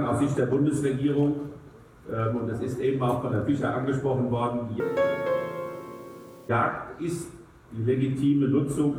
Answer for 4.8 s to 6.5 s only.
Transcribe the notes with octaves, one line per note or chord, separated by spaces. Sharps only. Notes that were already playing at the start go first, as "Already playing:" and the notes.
Already playing: C#3 F3 C4 A4 A#4
C#5
C5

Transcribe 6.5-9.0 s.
Jagd ist die legitime Nutzung